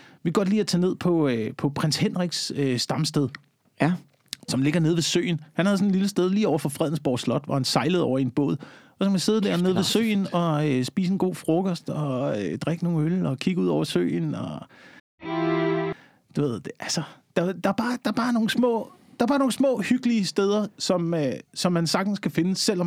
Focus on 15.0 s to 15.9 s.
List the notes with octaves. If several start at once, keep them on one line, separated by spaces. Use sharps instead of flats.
E3 E4 F4 G4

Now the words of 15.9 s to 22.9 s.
du ved, det, altså, der, der, er bare, der er bare nogle små... Der er bare nogle små hyggelige steder, som, øh, som man sagtens kan finde, selvom